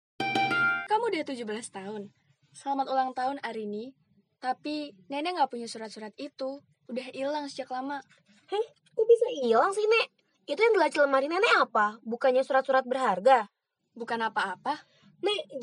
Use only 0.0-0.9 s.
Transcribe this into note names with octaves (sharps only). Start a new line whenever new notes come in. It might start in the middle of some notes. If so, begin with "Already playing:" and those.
G5
G5
F5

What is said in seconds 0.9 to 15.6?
kamu udah 17 tahun. Selamat ulang tahun, Arini. Tapi nenek nggak punya surat-surat itu. Udah hilang sejak lama. Heh, kok bisa hilang sih, Nek? Itu yang di laci lemari nenek apa? Bukannya surat-surat berharga? Bukan apa-apa. Nek,